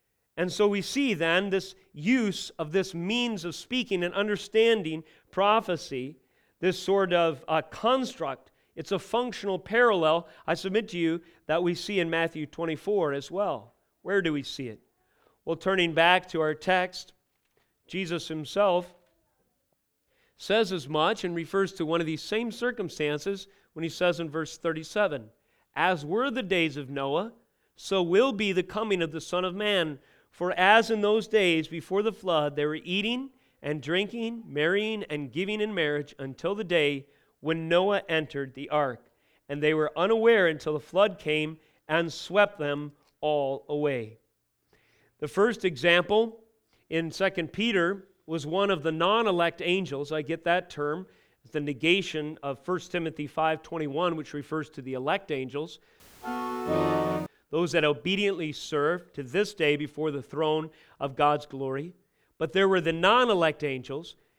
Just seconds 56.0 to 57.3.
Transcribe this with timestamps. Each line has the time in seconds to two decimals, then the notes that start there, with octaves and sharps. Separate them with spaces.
56.23 B3 F#4 A4 F5
56.67 F2 D#3 F3 B3 D#4 D5 D#5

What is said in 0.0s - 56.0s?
And so we see then this use of this means of speaking and understanding prophecy this sort of uh, construct. It's a functional parallel, I submit to you, that we see in Matthew 24 as well. Where do we see it? Well, turning back to our text, Jesus himself says as much and refers to one of these same circumstances when he says in verse 37 As were the days of Noah, so will be the coming of the Son of Man. For as in those days before the flood, they were eating and drinking, marrying, and giving in marriage until the day when Noah entered the ark. And they were unaware until the flood came and swept them all away. The first example in 2 Peter was one of the non-elect angels. I get that term. It's the negation of 1 Timothy 5:21 which refers to the elect angels,